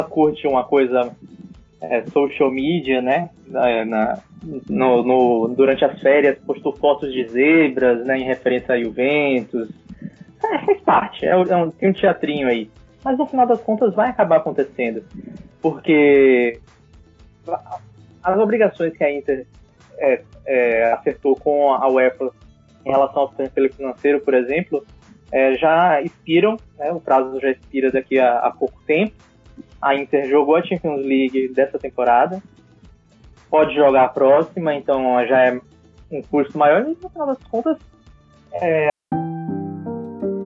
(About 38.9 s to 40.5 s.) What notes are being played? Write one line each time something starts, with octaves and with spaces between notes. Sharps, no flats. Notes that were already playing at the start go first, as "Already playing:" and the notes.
E3 G5
G2
A#3
G3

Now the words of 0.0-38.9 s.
curte uma coisa é, social media, né? Na, na no, no, durante as férias postou fotos de zebras, né? Em referência a Juventus. É, faz parte, é, é um, tem um teatrinho aí. Mas no final das contas vai acabar acontecendo. Porque as obrigações que a Inter é, é, acertou com a UEFA em relação ao financeiro, por exemplo, é, já expiram, né, o prazo já expira daqui a, a, pouco tempo. A Inter jogou a Champions League dessa temporada, pode jogar a próxima, então já é um custo maior, e no final das contas é,